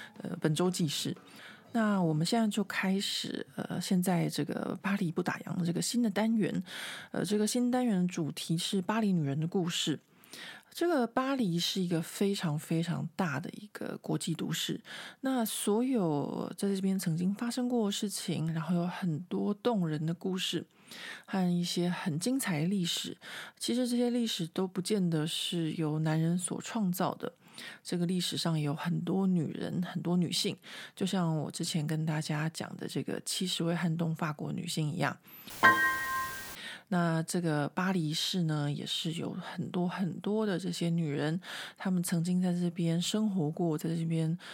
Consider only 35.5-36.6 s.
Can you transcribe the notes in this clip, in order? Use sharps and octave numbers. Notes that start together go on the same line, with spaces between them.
C6 G6 A#6